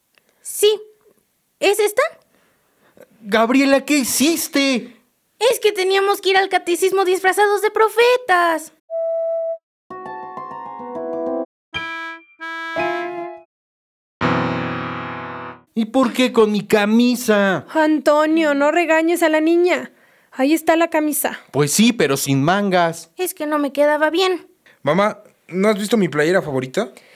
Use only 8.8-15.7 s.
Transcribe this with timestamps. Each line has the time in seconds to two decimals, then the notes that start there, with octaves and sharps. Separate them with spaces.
8.91 E5
9.90 F#4
10.05 A5
10.23 C6
10.37 C6
10.51 A#5
10.66 G#5
10.79 B3
10.95 E4
11.13 D6
11.26 C4
11.74 E4 D7 G7
12.41 E4
12.76 F4 E5 G#5 D#7
14.21 F#2 B2 E3 C4